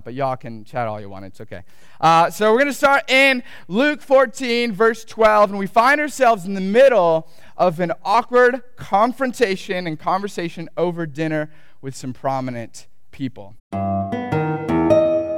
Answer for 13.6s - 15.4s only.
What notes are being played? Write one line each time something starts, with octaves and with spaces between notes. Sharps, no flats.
G2
B3
D#3
E2
D#5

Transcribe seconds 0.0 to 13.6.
but y'all can chat all you want. It's okay. Uh, so we're going to start in Luke 14, verse 12, and we find ourselves in the middle of an awkward confrontation and conversation over dinner with some prominent people.